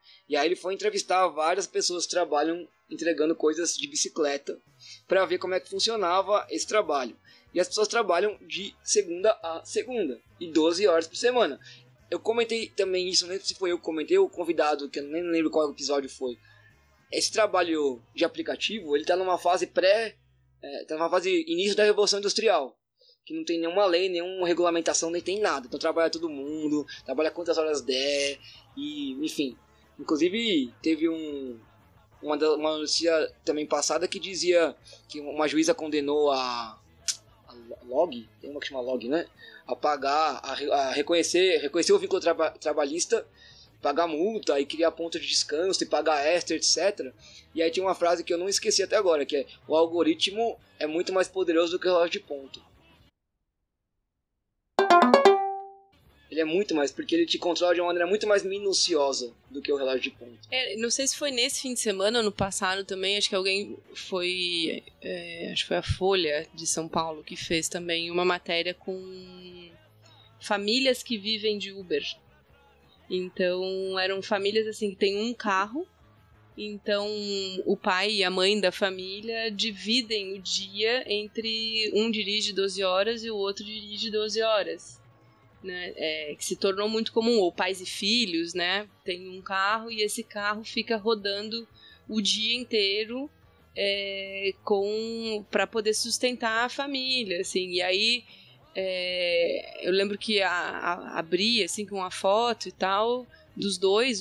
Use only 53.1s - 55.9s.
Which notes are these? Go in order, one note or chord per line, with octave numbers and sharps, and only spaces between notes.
G4
F4
B3
C#5
G4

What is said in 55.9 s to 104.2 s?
Ele é muito mais, porque ele te controla de uma maneira muito mais minuciosa do que o relógio de ponto. É, não sei se foi nesse fim de semana ou no passado também, acho que alguém foi. É, acho que foi a Folha de São Paulo que fez também uma matéria com famílias que vivem de Uber. Então eram famílias assim que tem um carro. Então o pai e a mãe da família dividem o dia entre um dirige 12 horas e o outro dirige 12 horas né, é, que se tornou muito comum, ou pais e filhos, né, tem um carro e esse carro fica rodando o dia inteiro é, com para poder sustentar a família, assim, e aí é, eu lembro que a, a, abria assim com uma foto e tal dos dois,